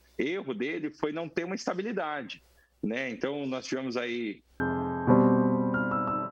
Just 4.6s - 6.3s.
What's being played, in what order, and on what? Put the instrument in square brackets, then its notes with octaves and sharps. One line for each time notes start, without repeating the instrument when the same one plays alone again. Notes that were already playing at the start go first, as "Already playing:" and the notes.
Already playing: [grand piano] F2 C3 G#3 G6
B2 G3 C4
F6
E6
E6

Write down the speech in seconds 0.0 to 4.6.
erro dele foi não ter uma estabilidade. Né? Então, nós tivemos aí